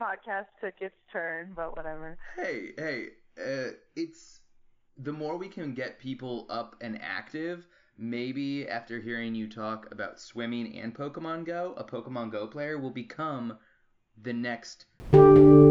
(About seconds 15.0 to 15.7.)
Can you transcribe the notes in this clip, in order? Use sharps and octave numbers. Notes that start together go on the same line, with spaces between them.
D3 G4
D3